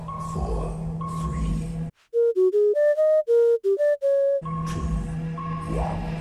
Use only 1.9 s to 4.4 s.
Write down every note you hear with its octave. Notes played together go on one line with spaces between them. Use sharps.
A#4
F#4
G#4
D5
D#5
A#4
G4
D5
C#5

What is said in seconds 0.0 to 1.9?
four, three,